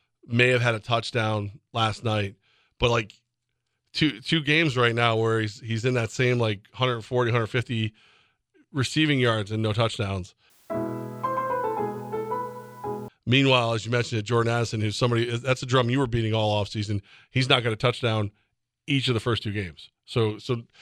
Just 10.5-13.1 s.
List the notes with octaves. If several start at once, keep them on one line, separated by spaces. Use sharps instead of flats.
B2 G#3 E4 E5
C5 C6
C5 C6
B4 B5
A4 A5
B2 G#3 G#4 G#5
A4 A5
B4 B5
B2 G#3 G#4 G#5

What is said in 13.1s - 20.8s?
Meanwhile, as you mentioned, Jordan Addison, who's somebody that's a drum you were beating all offseason, he's not got a touchdown each of the first two games. So so